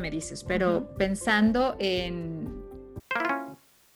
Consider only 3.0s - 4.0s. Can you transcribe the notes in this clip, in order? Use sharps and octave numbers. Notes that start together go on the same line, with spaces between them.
A#3 C#4 E4 F4 C5